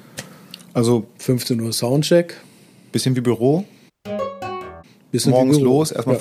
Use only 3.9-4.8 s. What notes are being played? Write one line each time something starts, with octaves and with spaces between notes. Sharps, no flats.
G#3
C#5
F#4
E2